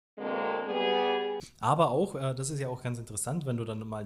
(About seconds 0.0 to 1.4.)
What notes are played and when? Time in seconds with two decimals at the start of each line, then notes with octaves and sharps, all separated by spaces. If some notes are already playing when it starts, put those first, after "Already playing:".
0.18 B2 D3 G#3 A#3 C4
0.67 G3 B3 G#4